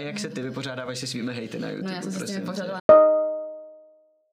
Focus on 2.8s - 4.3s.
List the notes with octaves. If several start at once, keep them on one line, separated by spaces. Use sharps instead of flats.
D#5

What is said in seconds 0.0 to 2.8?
jak se ty vypořádáváš se svými hejty na YouTube? No já jsem se s tím vypořádala